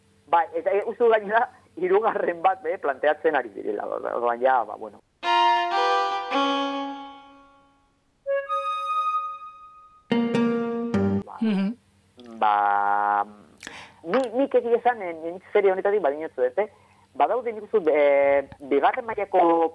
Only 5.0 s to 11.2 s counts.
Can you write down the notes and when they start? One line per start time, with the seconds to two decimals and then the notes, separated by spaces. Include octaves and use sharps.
5.23 F4 A#5
5.71 G4 B4
6.30 C#4
8.26 C#5
8.47 D#6
10.12 A#3
10.35 A#3
10.94 G2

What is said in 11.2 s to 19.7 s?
ba, Mhm. ba, ni, nik egia esan, eh, nik serie honetatik badinotzu dute, badaude nik uste, e, bigarren mailako